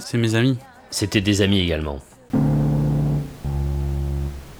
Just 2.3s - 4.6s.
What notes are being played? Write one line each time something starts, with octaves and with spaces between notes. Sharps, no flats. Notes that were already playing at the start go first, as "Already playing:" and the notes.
A#1 D3 A3 C4
C#2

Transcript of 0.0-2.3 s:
C'est mes amis. C'était des amis également.